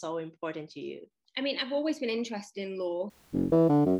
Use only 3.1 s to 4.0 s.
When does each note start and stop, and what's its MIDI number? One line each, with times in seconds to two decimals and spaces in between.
3.33 3.46 30
3.52 3.65 52
3.69 3.83 50
3.86 3.95 42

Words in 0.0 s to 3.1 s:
so important to you? I mean, I've always been interested in law.